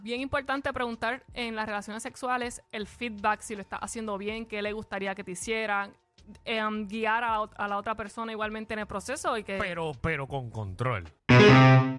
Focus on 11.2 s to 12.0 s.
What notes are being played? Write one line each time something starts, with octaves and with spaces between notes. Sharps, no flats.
B2
G#3
C3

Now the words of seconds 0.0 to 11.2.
Bien importante preguntar en las relaciones sexuales el feedback, si lo estás haciendo bien, qué le gustaría que te hicieran. Em, guiar a, a la otra persona igualmente en el proceso y que Pero, pero con control.